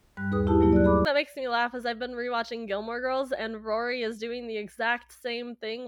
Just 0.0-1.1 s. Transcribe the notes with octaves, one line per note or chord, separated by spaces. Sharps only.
G2 G3 F#6
D#2 G#4 B4 D#6
E4 G4 A5
B2 F#3 A3 A#3 E4
D5 F#6
G#4 B5 D6